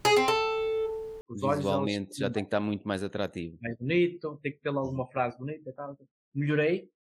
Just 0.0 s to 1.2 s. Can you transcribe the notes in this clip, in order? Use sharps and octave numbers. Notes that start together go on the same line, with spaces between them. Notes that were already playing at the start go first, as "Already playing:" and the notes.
G#4
C4
A4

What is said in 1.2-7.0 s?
Os visualmente olhos, já tem que estar muito mais atrativo. Mais bonito, tem que ter alguma frase bonita e tal. Melhorei.